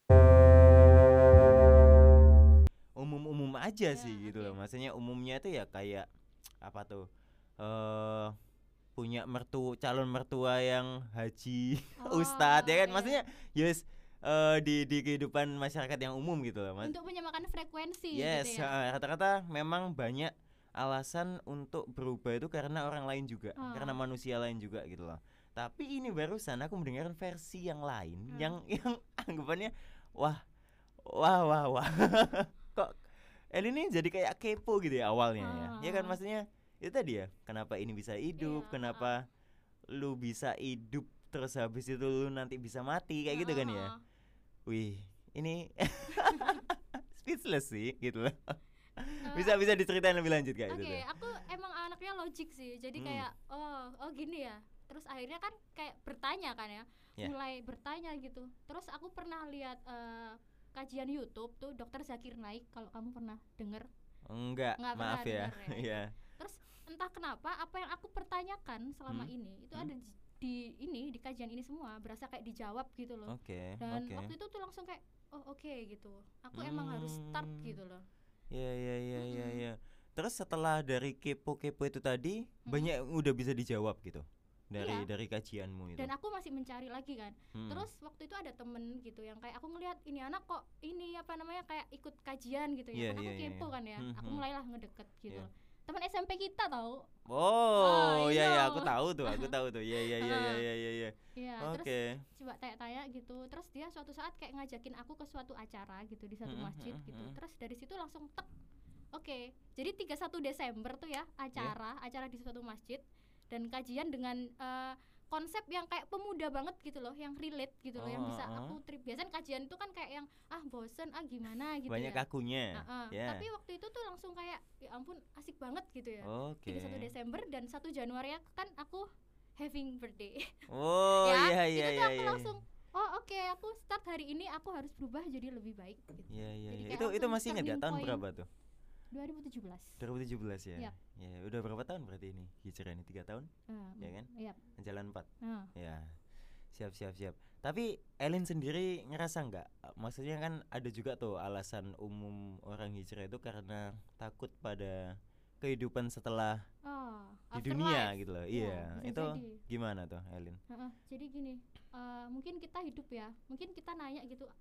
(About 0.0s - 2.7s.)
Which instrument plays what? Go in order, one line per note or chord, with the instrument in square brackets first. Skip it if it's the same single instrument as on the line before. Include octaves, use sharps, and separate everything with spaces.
[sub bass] E2 [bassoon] C3
[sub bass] D2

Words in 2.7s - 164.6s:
umum-umum aja Ya, sih gitu loh. Maksudnya umumnya itu ya kayak apa tuh? eh punya mertu calon mertua yang haji Oh, ustadz ya kan iya. maksudnya yes eh, di di kehidupan masyarakat yang umum gitu loh mas untuk menyamakan frekuensi yes gitu ya rata-rata memang banyak alasan untuk berubah itu karena orang lain juga Ah. karena manusia lain juga gitu loh tapi ini barusan aku mendengar versi yang lain Hmm. yang yang anggapannya wah wah wah wah kok El ini jadi kayak kepo gitu ya awalnya ya ya kan Ah. maksudnya itu tadi ya kenapa ini bisa hidup Iya, kenapa lu bisa hidup terus habis itu lu nanti bisa mati kayak gitu kan ya wih ini speechless sih gitu loh bisa bisa diceritain lebih lanjut kayak Oke, gitu tuh aku emang anaknya logik sih. Jadi Hmm. kayak oh, oh gini ya. Terus akhirnya kan kayak bertanya kan ya. Ya. Mulai bertanya gitu. Terus aku pernah lihat eh, kajian YouTube tuh Dokter Zakir Naik kalau kamu pernah denger. enggak, Nggak maaf pernah ya ya. Iya. Entah kenapa apa yang aku pertanyakan selama Hmm. ini itu Hmm. ada di, di ini di kajian ini semua berasa kayak dijawab gitu loh. oke Dan oke waktu itu tuh langsung kayak oh oke gitu. Aku emang harus start Hmm. gitu loh. ya ya ya ya Mm-mm. ya terus setelah dari kepo-kepo itu tadi Mm. banyak yang udah bisa dijawab gitu dari Iya. dari kajianmu itu Dan aku masih mencari lagi kan. Hmm. Terus waktu itu ada temen gitu yang kayak aku ngelihat ini anak kok ini apa namanya kayak ikut kajian gitu Iya, ya. kan aku iya, iya, kepo iya. kan ya. Hmm, Aku hmm. mulailah ngedeket gitu. Iya. Teman SMP kita tahu. Oh, Ah, ya ya iya. aku tahu tuh, aku tahu tuh. Ya ya ya ya Ah. ya ya ya. Iya, Oke. coba tanya-tanya gitu. Terus dia suatu saat kayak ngajakin aku ke suatu acara gitu di satu Mm-mm, masjid gitu. mm-mm. Terus dari situ langsung tek. Oke. Jadi 31 Desember tuh ya acara, acara di suatu masjid dan kajian dengan eh, konsep yang kayak pemuda banget gitu loh, yang relate gitu loh, yang bisa Oh, oh. aku trip. Biasanya kajian itu kan kayak yang ah bosen, ah gimana gitu Banyak ya. kakunya. Heeh. Ya. Tapi waktu itu tuh langsung kayak ya ampun asik banget gitu ya. Oke. 31 Desember dan 1 Januari kan aku having birthday. Oh, ya, iya iya itu tuh iya aku iya. langsung oh oke aku start hari ini aku harus berubah jadi lebih baik gitu. Iya iya Jadi iya. Itu itu masih ingat ya turning tahun berapa tuh? 2017. 2017 ya. Yap. Ya, udah berapa tahun berarti ini? Hijrah ini 3 tahun? Nah, Ya kan? Iya. Jalan 4. Nah, Ya. Siap siap siap. Tapi Elin sendiri ngerasa nggak? Maksudnya kan ada juga tuh alasan umum orang hijrah itu karena takut pada kehidupan setelah oh, di dunia afterlife. gitu loh. Ya, Iya, bisa itu jadi. gimana tuh, Elin? Heeh, jadi gini, eh, mungkin kita hidup ya, mungkin kita nanya gitu,